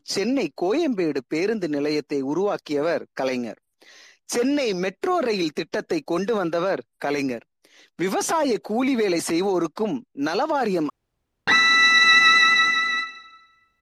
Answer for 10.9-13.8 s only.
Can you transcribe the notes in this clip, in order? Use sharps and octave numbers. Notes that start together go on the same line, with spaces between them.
E6 B6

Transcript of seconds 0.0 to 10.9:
சென்னை கோயம்பேடு பேருந்து நிலையத்தை உருவாக்கியவர் கலைஞர். சென்னை மெட்ரோ ரயில் திட்டத்தை கொண்டு வந்தவர் கலைஞர். விவசாய கூலி வேலை செய்வோருக்கும் நலவாரியம்